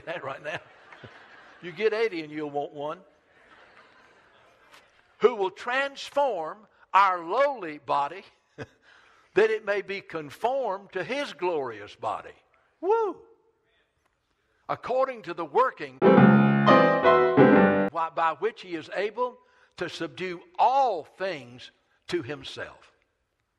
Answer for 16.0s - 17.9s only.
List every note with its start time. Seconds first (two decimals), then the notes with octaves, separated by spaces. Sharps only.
16.02 E3 G3 A3 C4
16.17 C#2
16.67 E3 C4 D5 D#5 C6
17.03 F#4 B4 E5 C6
17.37 D3 G#3 B3 C4 G4
17.52 G2 D4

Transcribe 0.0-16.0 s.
that right now. you get 80 and you'll want one. who will transform our lowly body that it may be conformed to his glorious body. Woo! According to the working